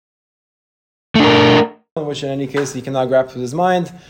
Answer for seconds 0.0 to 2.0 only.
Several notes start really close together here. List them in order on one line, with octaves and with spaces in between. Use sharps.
A3 D4 A#4